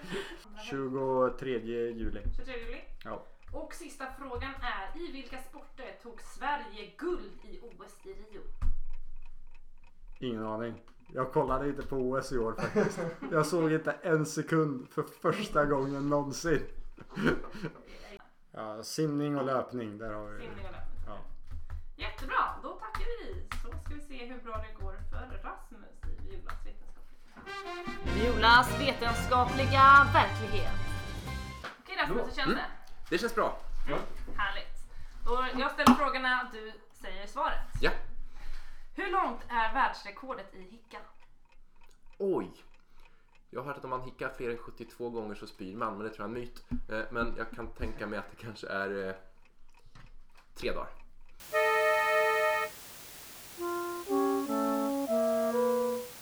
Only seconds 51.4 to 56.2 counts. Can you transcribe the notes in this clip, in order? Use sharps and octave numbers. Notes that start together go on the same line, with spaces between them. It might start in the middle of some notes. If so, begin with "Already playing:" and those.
A4 D#5
F4
C#4 G4
A3 C#4
A#3 E5
B4